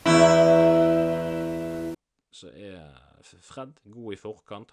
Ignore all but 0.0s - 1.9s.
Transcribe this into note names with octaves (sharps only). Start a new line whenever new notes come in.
E2 E4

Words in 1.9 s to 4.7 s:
så, er Fred god i forkant.